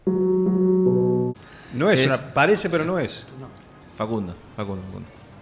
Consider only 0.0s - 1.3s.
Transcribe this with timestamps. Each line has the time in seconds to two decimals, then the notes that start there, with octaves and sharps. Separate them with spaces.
0.07 F#3
0.46 F#3
0.86 B2